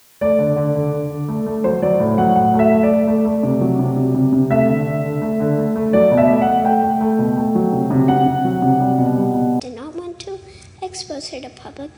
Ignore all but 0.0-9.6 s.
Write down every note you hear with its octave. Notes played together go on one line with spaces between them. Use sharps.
A3 D5
D3
D3
D3
D3
D3
A3
A3
F#3 C5
F#3 D5
A2
F#3 F#5
A2 F#5
A3
E5
A3
D5
A3
A3
A3
C3
F#3
C3
C3
C3
C3
A3 E5
D3
D3
D3
A3
D3
A3
A3
F#3 D5
B2
E5
A3
F#5
A3
A3 G5
A3
A3
B2
A3
F#3
C3
C3
C3 F#5
C3
F#3
C3
G3
B2
G3
B2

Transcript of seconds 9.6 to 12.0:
did not want to expose her to public